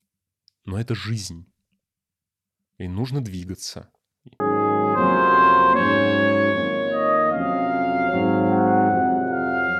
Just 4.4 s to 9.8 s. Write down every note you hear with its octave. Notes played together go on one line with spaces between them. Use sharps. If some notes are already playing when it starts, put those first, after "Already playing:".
Already playing: G#2 D#3 F#3 C#4 G#4
F2 C3 F#3 A#3 C#4 C5
G#2 F#3 C#4 C#5
F2 D#3 A#3
D#5
F2 C3 F#3 C#4 F5
G#2 F#3 C4
F#5
F2 C3 F#3
F5